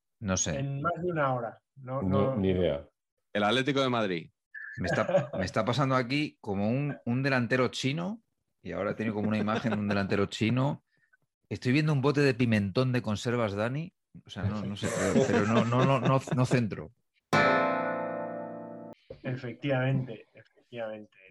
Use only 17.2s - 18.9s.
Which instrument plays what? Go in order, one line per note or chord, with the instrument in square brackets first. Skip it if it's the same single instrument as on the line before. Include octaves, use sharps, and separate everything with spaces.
[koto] A#2 E3 F3 C4 D4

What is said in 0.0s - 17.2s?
No sé. en más de una hora. No, No, no- ni idea. El Atlético de Madrid. Me está, me está pasando aquí como un, un delantero chino, y ahora tiene como una imagen de un delantero chino. Estoy viendo un bote de pimentón de conservas, Dani. O sea, no, sé, pero, pero no, no, no, no, no centro.